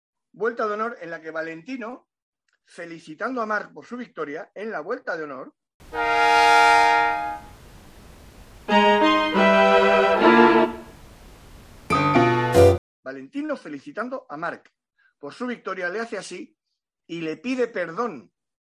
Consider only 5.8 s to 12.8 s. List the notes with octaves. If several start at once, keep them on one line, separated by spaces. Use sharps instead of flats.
D#4 A#4 F5 G#5
G#3 D#5 A#5
D#4 D#5 C6
G3 B4 E5 G5
D3 A#3 E4 F4 A#4 A5
G1 A4 D#6 D7
B2 F4 D7
F#2 F4 G4 B4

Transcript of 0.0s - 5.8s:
vuelta de honor en la que Valentino, felicitando a Marc por su victoria, en la vuelta de honor,